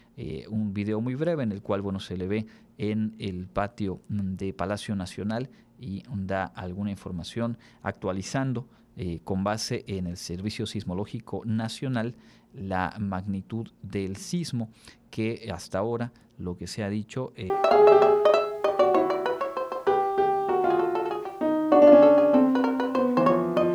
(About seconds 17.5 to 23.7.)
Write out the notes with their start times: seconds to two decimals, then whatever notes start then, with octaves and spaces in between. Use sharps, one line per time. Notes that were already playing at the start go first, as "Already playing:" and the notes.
Already playing: G4
17.64 E5
17.71 G#4 F5
17.82 G#4
17.87 E5
17.92 G4
18.02 G#4 E5
18.25 D#5
18.34 E5
18.64 G4 D#5
18.79 F#4 D5
18.94 E4 C#5
19.10 D5
19.26 B4
19.41 C#5
19.57 C5
19.72 C5
19.87 G4 B4
20.18 G4
20.49 F#4 A#4
20.64 F4
20.70 G#4
20.79 A4
20.95 A4
21.06 A4
21.11 G#4
21.25 G4
21.41 D#4
21.72 D4 F#4
21.82 D4
21.87 F4
21.92 C#4
22.02 A4
22.18 G#4
22.33 C4 A4
22.55 B4
22.64 A#4
22.80 B4
22.95 B3 C5
23.17 E3 C5
23.26 F3 C#5
23.56 F3 D#5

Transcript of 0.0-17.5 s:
eh, un video muy breve en el cual bueno, se le ve en el patio mm, de Palacio Nacional y da alguna información actualizando eh, con base en el Servicio Sismológico Nacional la magnitud del sismo que hasta ahora lo que se ha dicho